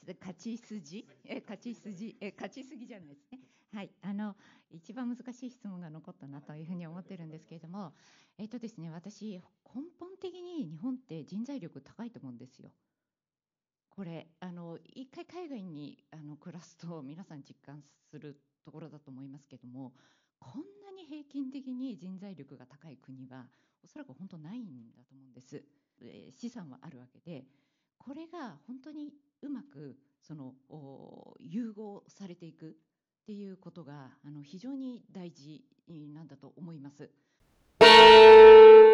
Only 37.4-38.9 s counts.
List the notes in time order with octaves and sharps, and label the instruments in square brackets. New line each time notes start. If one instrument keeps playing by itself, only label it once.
[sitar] A3 A#4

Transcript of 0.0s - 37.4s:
勝ち筋、え、勝ち筋、え、勝ちすぎじゃないですね。はい、あの一番難しい質問が残ったなというふうに思ってるんですけれども、えっとですね、私根本的に日本って人材力高いと思うんですよ。これあの一回海外にあの暮らすと皆さん実感するところだと思いますけども、こんなに平均的に人材力が高い国はおそらく本当ないんだと思うんです。え資産はあるわけでこれが本当にうまくその融合されていくっていうことがあの非常に大事なんだと思います。